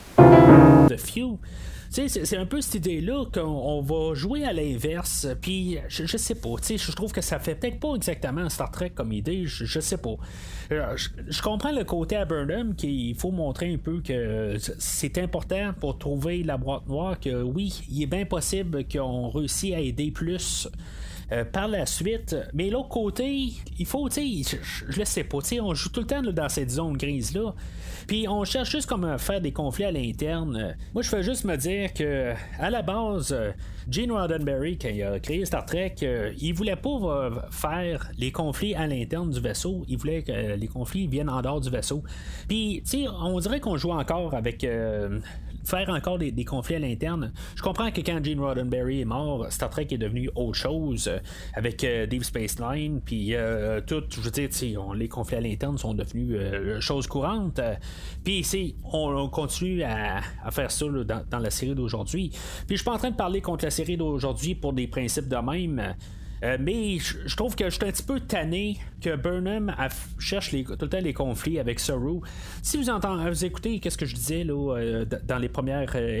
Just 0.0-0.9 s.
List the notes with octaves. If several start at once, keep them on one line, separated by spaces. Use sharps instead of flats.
D2 C3 E3 F4
E4
D#2 C#3 E3 D#4